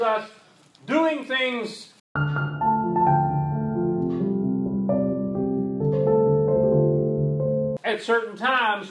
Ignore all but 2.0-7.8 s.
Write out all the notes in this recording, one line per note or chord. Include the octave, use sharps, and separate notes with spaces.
D3 F6
D3 F6
A3 A5
F3
A5
D3 G5
D3
A3
F3
C3
G3
C3
G3
C3 D5
G3
C3 G4
G3
D3 A4
C5
A3 A4
D3
A3 C5
A4
G4
D3 F4
A3 G4
D3
A3 C5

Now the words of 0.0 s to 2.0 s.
us doing things